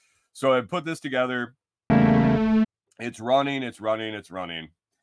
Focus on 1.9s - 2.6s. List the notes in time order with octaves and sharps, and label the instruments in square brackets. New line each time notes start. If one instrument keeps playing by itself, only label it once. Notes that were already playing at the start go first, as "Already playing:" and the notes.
Already playing: [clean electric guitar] E2 C#3 G3 A#3 E4 [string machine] A3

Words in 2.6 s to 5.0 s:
It's running, it's running, it's running.